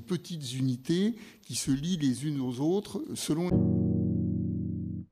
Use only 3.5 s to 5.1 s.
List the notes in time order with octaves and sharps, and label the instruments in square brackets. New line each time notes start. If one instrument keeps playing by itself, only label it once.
[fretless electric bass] F#2 A#2 D#3 F#3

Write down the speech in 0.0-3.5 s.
petites unités qui se lient les unes aux autres selon